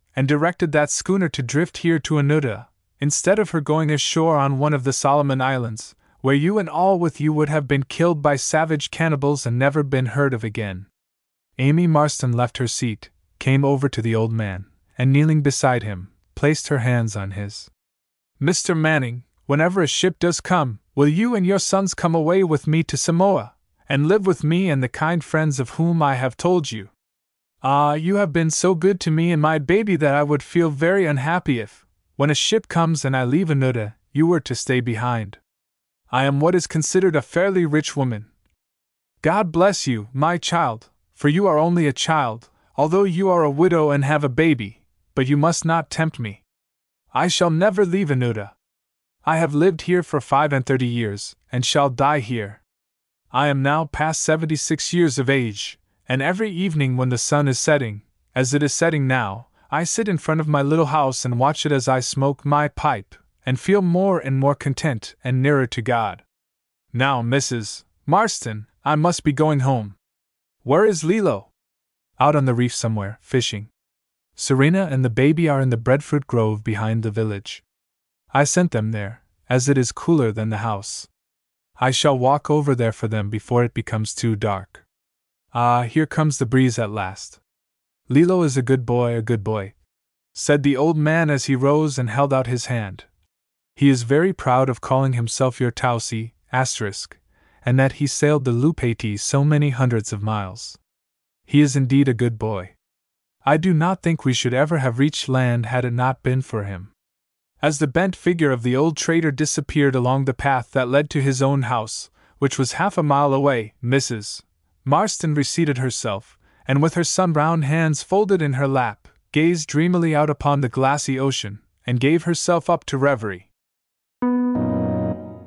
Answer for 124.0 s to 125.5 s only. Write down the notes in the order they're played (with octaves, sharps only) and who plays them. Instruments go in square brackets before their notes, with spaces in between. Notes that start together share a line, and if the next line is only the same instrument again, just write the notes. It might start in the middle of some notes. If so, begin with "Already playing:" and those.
[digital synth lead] B3
[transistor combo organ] F#2 A#2 D#4